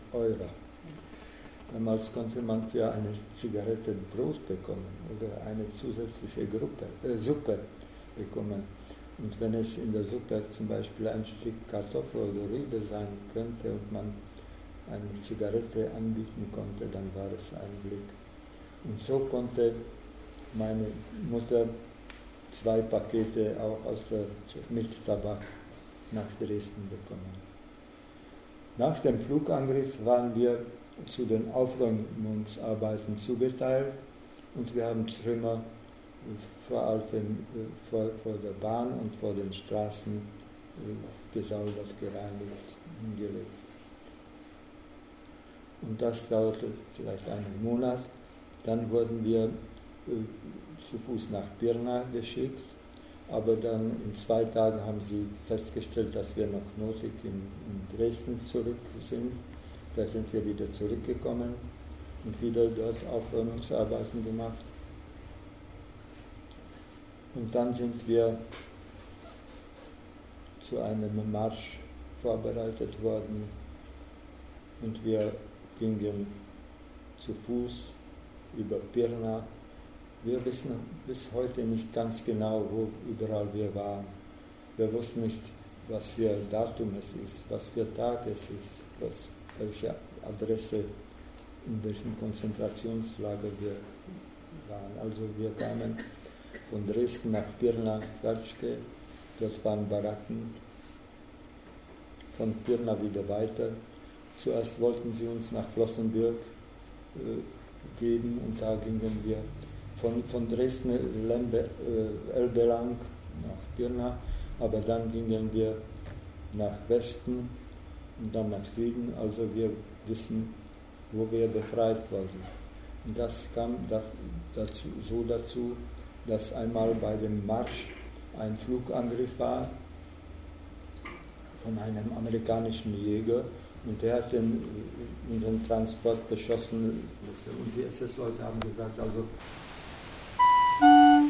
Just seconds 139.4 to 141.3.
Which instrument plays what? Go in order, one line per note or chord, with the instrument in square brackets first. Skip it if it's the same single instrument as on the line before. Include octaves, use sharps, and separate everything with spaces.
[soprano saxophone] B5
[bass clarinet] D4 [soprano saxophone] F#5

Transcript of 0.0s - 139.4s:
Euro. Damals konnte man für eine Zigarette Brot bekommen oder eine zusätzliche Gruppe, äh, Suppe bekommen. Und wenn es in der Suppe zum Beispiel ein Stück Kartoffel oder Rübe sein könnte und man eine Zigarette anbieten konnte, dann war es ein Glück. Und so konnte meine Mutter zwei Pakete auch aus der, mit Tabak nach Dresden bekommen. Nach dem Flugangriff waren wir zu den Aufräumungsarbeiten zugeteilt und wir haben Trümmer vor allem äh, vor, vor der Bahn und vor den Straßen äh, gesaubert, gereinigt, hingelegt. Und das dauerte vielleicht einen Monat. Dann wurden wir äh, zu Fuß nach Pirna geschickt aber dann in zwei Tagen haben sie festgestellt, dass wir noch notig in, in Dresden zurück sind. Da sind wir wieder zurückgekommen und wieder dort Aufräumungsarbeiten gemacht. Und dann sind wir zu einem Marsch vorbereitet worden und wir gingen zu Fuß über Pirna. Wir wissen bis heute nicht ganz genau, wo überall wir waren. Wir wussten nicht, was für Datum es ist, was für Tag es ist, was, welche Adresse, in welchem Konzentrationslager wir waren. Also wir kamen von Dresden nach Pirna, Salzke, dort waren Baracken, von Pirna wieder weiter. Zuerst wollten sie uns nach Flossenbürg äh, geben und da gingen wir von, von Dresden Lembe, äh, Elbe lang nach Pirna, aber dann gingen wir nach Westen und dann nach Süden, also wir wissen, wo wir befreit wurden. Und das kam dazu, so dazu, dass einmal bei dem Marsch ein Flugangriff war von einem amerikanischen Jäger und der hat den, unseren Transport beschossen und die SS-Leute haben gesagt, also